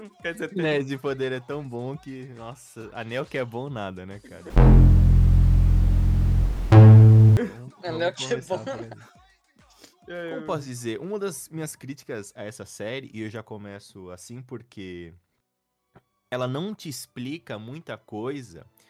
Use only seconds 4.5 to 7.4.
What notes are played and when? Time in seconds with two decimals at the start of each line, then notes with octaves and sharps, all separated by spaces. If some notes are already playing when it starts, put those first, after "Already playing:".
4.56 F1
6.72 A2